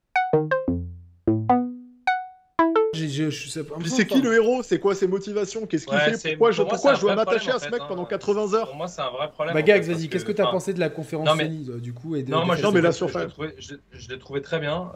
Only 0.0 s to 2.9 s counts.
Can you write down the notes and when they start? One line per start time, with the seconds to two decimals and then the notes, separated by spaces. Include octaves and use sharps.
0.16 F#5
0.33 D#3
0.51 C5
0.68 F2
1.27 A2
1.49 B3
2.07 F#5
2.59 E4
2.76 A4